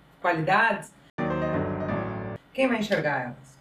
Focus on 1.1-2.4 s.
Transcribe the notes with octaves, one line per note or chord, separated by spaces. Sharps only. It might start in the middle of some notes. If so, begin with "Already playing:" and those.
D#2 D#3 F#3 D5
C5
D#5
G1 G2 D3 F#3 D#5
D#5
A1 A2 F#3 D5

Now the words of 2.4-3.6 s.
quem vai enxergar elas?